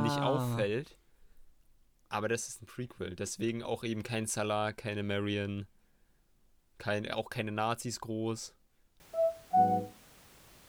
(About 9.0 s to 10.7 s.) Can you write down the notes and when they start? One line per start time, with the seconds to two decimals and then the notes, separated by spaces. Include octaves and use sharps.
9.14 E5
9.52 G#2 F#3 B3 F#5